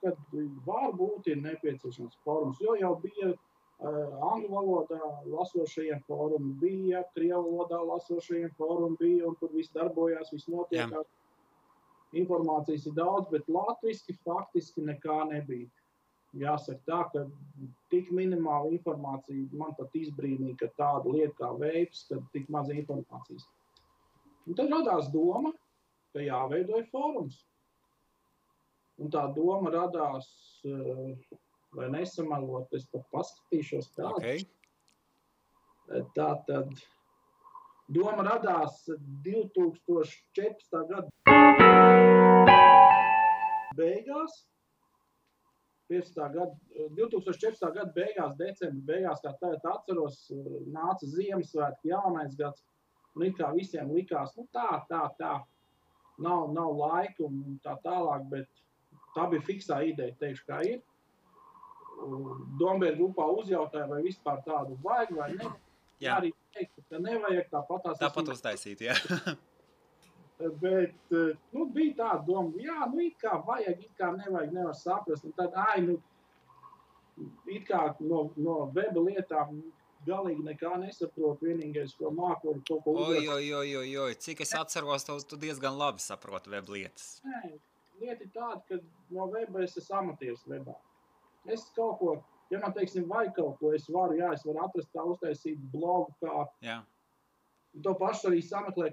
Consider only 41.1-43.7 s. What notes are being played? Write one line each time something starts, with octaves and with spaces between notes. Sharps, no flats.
D4 G#4 C#5
F#3 B3 A#4 B4 E6
C#5 G5 G#5 B5
A5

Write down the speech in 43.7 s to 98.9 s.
beigās. 15. Gada, 2014. gada beigās, decembra beigās, kā tagad atceros, nāca Ziemassvētku jaunais gads. Un it kā visiem likās, nu tā, tā, tā. Nav, nav laika un tā tālāk, bet tā bija fiksā ideja, teikšu, kā ir. Dombēra grupā uzjautāja, vai vispār tādu vajag vai ne. Jā. Arī teikt, ka nevajag tāpat tās. Tāpat uztaisīt, jā. Bet nu, bija tāda doma, jā, nu, it kā vajag, it kā nevajag, nevar saprast. Un tad, ai, nu, it kā no, no weba lietām galīgi nekā nesaprotu. Vienīgais, ko māku, ir kaut ko uzrakstīt. Oi, oi, oi, oi, cik es atceros, tu, tu diezgan labi saproti web lietas. Nē, lieta ir tāda, ka no weba es esmu amatieris webā. Es kaut ko, ja man teiksim, vai kaut ko es varu, jā, es varu atrast kā uztaisīt blogu, kā. Jā. To pašu arī sameklē,